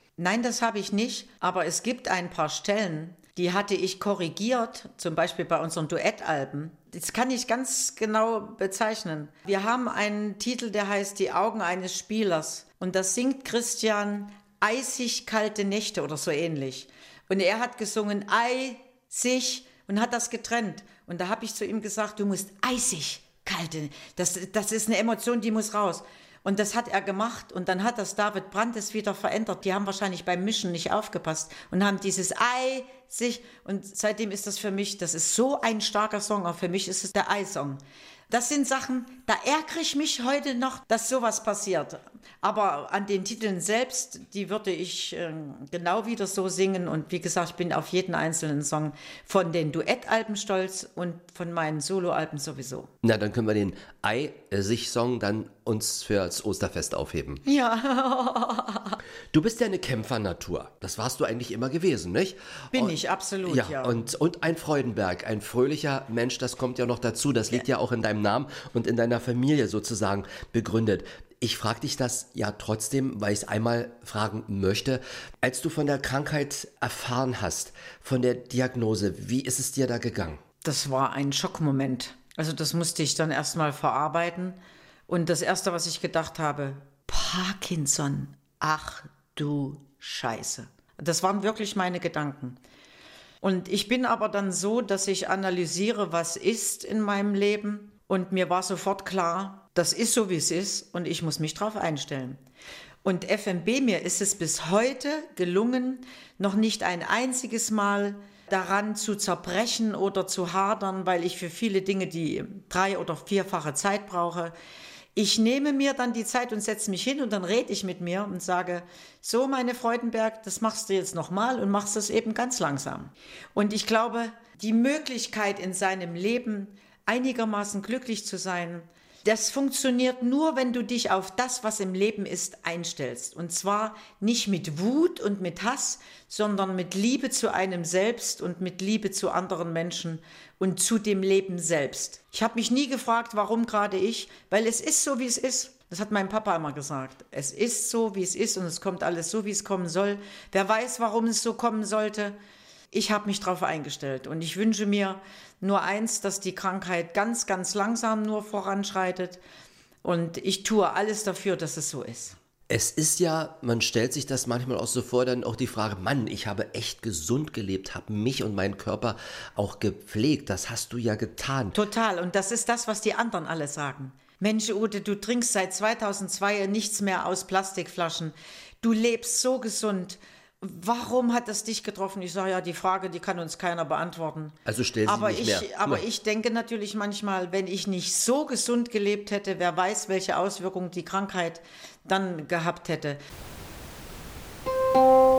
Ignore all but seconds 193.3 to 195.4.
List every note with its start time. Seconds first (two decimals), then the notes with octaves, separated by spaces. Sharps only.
194.66 C5
194.95 C4